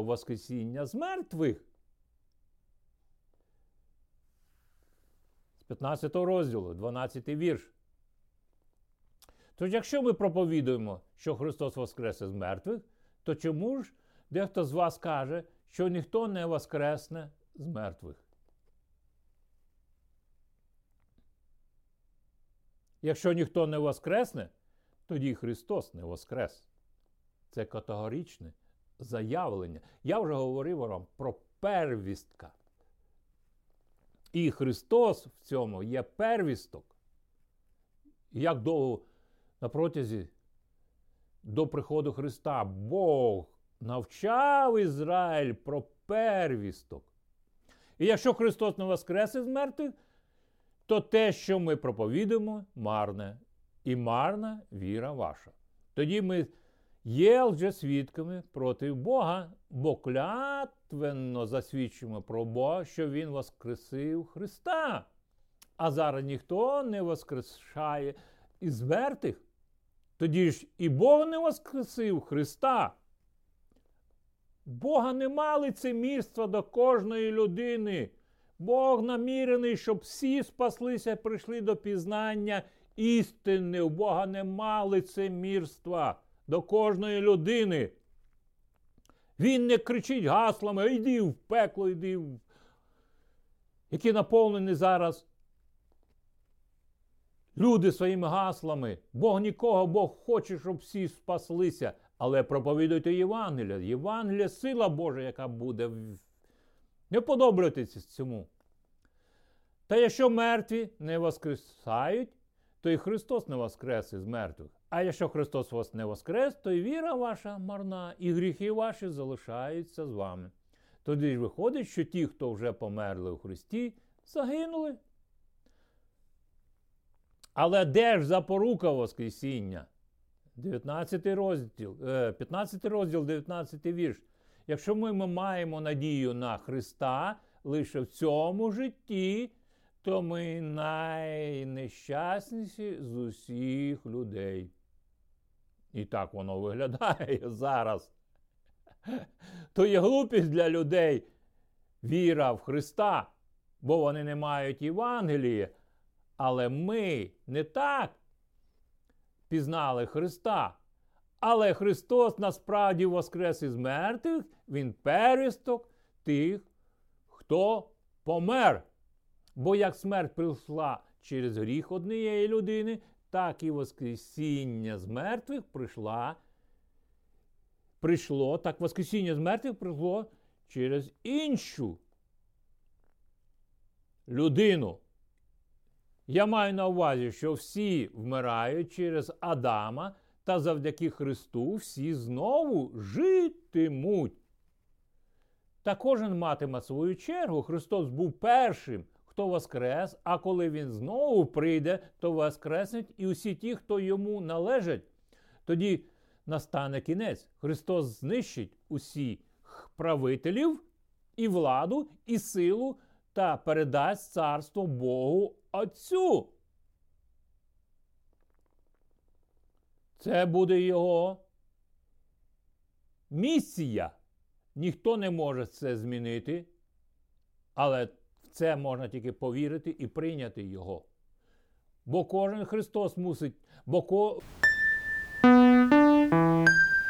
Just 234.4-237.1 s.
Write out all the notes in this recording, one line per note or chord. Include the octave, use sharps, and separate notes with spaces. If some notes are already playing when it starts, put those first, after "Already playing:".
A6
B3
D4
E3
G6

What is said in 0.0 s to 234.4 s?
Воскресіння з мертвих. З 15 розділу, 12 вірш. Тож, якщо ми проповідуємо, що Христос Воскрес з мертвих, то чому ж дехто з вас каже, що ніхто не воскресне з мертвих? Якщо ніхто не воскресне, тоді Христос не воскрес. Це категоричне заявлення. Я вже говорив вам про первістка. І Христос в цьому є первісток. Як довго на протязі до приходу Христа Бог навчав Ізраїль про первісток. І якщо Христос не воскрес із мертвих, то те, що ми проповідуємо, марне, і марна віра ваша. Тоді ми є лжесвідками проти Бога, бо клятвенно засвідчуємо про Бога, що Він воскресив Христа. А зараз ніхто не воскрешає із мертвих. Тоді ж і Бог не воскресив Христа. Бога нема лицемірства до кожної людини. Бог намірений, щоб всі спаслися прийшли до пізнання істини. У Бога нема лицемірства до кожної людини. Він не кричить гаслами, йди в пекло, йди, в... які наповнені зараз. Люди своїми гаслами. Бог нікого, Бог хоче, щоб всі спаслися. Але проповідуйте Євангелія. Євангелія сила Божа, яка буде. Не подобайтеся цьому. Та якщо мертві не воскресають, то і Христос не воскрес із мертвих. А якщо Христос вас не воскрес, то і віра ваша марна, і гріхи ваші залишаються з вами. Тоді ж виходить, що ті, хто вже померли у Христі, загинули. Але де ж запорука Воскресіння? 19 розділ, 15 розділ, 19 вірш. Якщо ми, ми маємо надію на Христа лише в цьому житті, то ми найнещасніші з усіх людей. І так воно виглядає зараз. То є глупість для людей віра в Христа, бо вони не мають Євангелія. Але ми не так пізнали Христа. Але Христос насправді воскрес із мертвих, Він пересток тих, хто помер. Бо як смерть прийшла через гріх однієї людини, так і Воскресіння з мертвих прийшла. Прийшло, так Воскресіння з мертвих прийшло через іншу людину. Я маю на увазі, що всі вмирають через Адама, та завдяки Христу всі знову житимуть. Та кожен матиме свою чергу. Христос був першим, хто воскрес, а коли Він знову прийде, то воскреснуть і усі ті, хто йому належать. Тоді настане кінець. Христос знищить усіх правителів і владу, і силу та передасть царство Богу Отцю. Це буде його місія. Ніхто не може це змінити, але це можна тільки повірити і прийняти його. Бо кожен Христос мусить, бо,